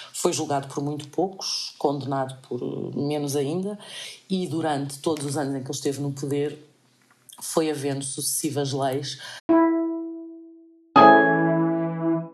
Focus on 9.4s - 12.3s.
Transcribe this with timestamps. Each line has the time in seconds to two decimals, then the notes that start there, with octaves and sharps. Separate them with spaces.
9.49 E4
10.96 E3 A3 C#4 G#4 G#5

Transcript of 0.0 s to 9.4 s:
foi julgado por muito poucos, condenado por menos ainda, e durante todos os anos em que ele esteve no poder, foi havendo sucessivas leis,